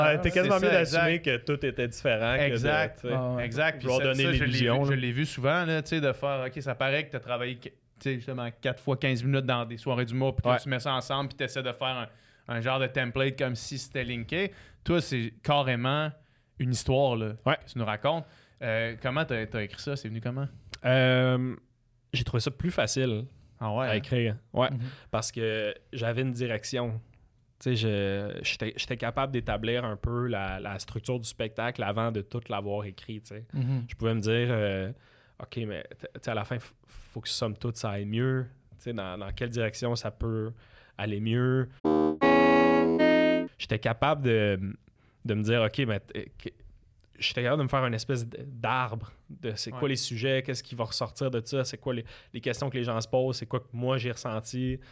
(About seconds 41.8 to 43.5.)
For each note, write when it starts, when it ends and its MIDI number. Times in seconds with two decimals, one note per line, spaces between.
41.84 42.09 39
42.22 42.94 40
42.22 42.82 61
42.99 43.43 41
42.99 43.40 63